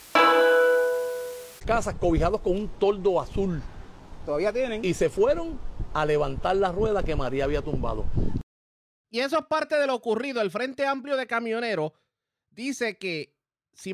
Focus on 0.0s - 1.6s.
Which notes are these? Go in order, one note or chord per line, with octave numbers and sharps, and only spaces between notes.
E4 G#4 B4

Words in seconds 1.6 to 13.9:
casas cobijados con un toldo azul. Todavía tienen. Y se fueron a levantar la rueda que María había tumbado. Y eso es parte de lo ocurrido. El Frente Amplio de Camioneros dice que si